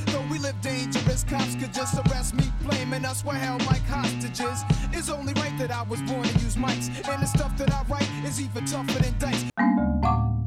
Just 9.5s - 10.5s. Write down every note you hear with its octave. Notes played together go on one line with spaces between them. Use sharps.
G3 A#3 B3 C#4 D4
D2 C#3 G#3
A2 F5 F#5 C#6 D6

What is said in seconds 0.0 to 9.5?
Though we live dangerous, cops could just arrest me, blaming us for held like hostages. It's only right that I was born to use mics, and the stuff that I write is even tougher than dice.